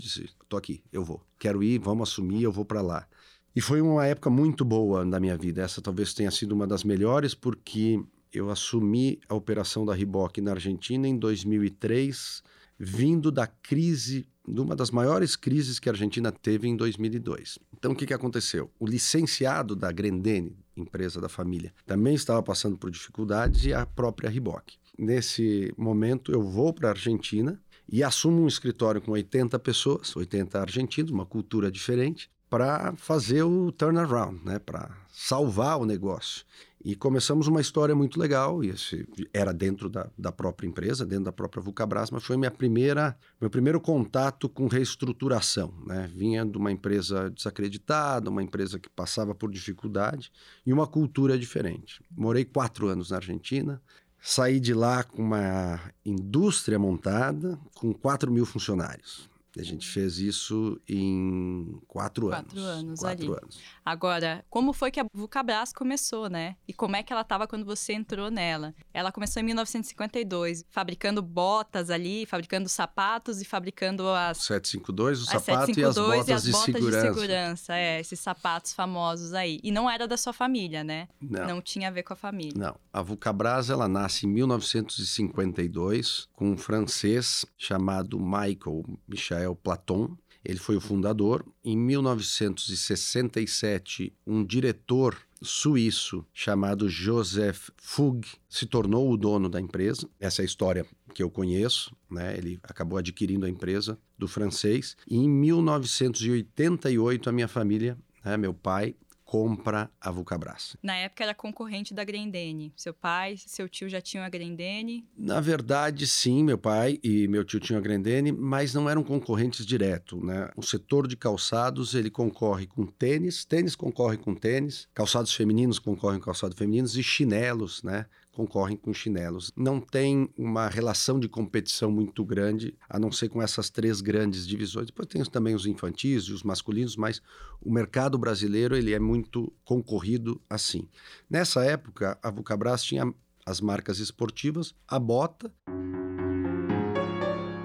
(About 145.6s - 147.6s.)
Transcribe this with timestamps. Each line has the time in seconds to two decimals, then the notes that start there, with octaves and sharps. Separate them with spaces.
145.67 F#2
145.93 F#2
146.18 F#2
146.44 F3
146.69 G#2 G#4
146.95 F3 C#5
147.21 F3 D5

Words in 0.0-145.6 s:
disse: "Tô aqui, eu vou. Quero ir, vamos assumir, eu vou para lá". E foi uma época muito boa na minha vida. Essa talvez tenha sido uma das melhores porque eu assumi a operação da Riboc na Argentina em 2003, vindo da crise, de uma das maiores crises que a Argentina teve em 2002. Então o que, que aconteceu? O licenciado da Grendene, empresa da família, também estava passando por dificuldades e a própria Riboc nesse momento eu vou para a Argentina e assumo um escritório com 80 pessoas, 80 argentinos, uma cultura diferente, para fazer o turnaround, né, para salvar o negócio. E começamos uma história muito legal, e esse era dentro da, da própria empresa, dentro da própria Vulcabras, mas foi minha primeira, meu primeiro contato com reestruturação. Né? Vinha de uma empresa desacreditada, uma empresa que passava por dificuldade e uma cultura diferente. Morei quatro anos na Argentina, Saí de lá com uma indústria montada, com 4 mil funcionários. A gente fez isso em quatro, quatro anos. anos. Quatro ali. anos. Agora, como foi que a Vulcabras começou, né? E como é que ela estava quando você entrou nela? Ela começou em 1952, fabricando botas ali, fabricando sapatos e fabricando as 752, o sapato e as 752 botas, e as de, botas segurança. de segurança. É, esses sapatos famosos aí. E não era da sua família, né? Não. Não tinha a ver com a família. Não, a Vulcabras ela nasce em 1952 com um francês chamado Michael Michel Platon. Ele foi o fundador. Em 1967, um diretor suíço chamado Joseph Fug se tornou o dono da empresa. Essa é a história que eu conheço, né? Ele acabou adquirindo a empresa do francês. E em 1988 a minha família, né, meu pai compra a Vulcabras. Na época era concorrente da Grendene. Seu pai, seu tio já tinham a Grendene. Na verdade, sim, meu pai e meu tio tinham a Grendene, mas não eram concorrentes direto, né? O setor de calçados, ele concorre com tênis, tênis concorre com tênis, calçados femininos concorrem com calçados femininos e chinelos, né? Concorrem com chinelos. Não tem uma relação de competição muito grande, a não ser com essas três grandes divisões. Depois tem também os infantis e os masculinos, mas o mercado brasileiro ele é muito concorrido assim. Nessa época, a Vulcabras tinha as marcas esportivas, a bota